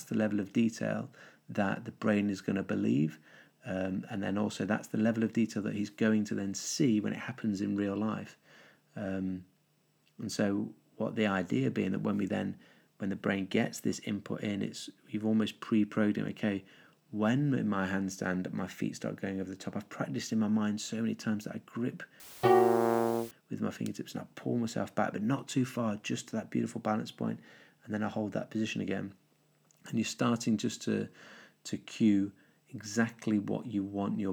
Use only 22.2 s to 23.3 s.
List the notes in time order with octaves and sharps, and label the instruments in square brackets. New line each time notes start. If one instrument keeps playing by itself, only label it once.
[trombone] A#2 [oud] F#4 G4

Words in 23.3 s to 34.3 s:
with my fingertips and I pull myself back, but not too far, just to that beautiful balance point, and then I hold that position again. And you're starting just to to cue exactly what you want your